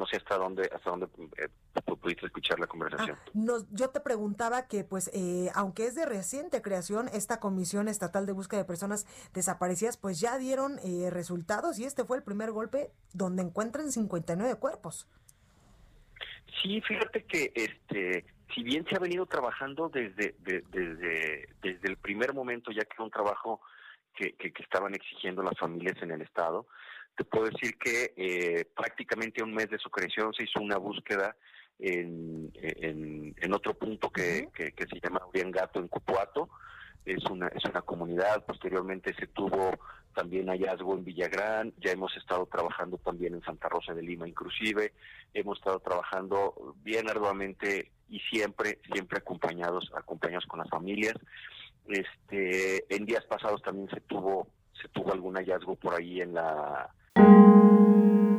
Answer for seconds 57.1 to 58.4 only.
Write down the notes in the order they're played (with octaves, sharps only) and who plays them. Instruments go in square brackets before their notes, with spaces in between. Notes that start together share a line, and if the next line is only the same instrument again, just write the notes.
[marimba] G3 [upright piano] G#3 A#3